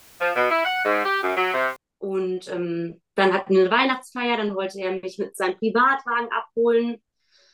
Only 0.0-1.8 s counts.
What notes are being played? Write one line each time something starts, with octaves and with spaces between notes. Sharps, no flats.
F3
B2
E4
F#5
G#2
G4
F#2
F#3
C3